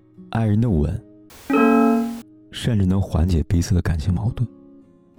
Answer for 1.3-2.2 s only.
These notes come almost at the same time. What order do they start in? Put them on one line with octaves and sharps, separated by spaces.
C#4 A4 A#3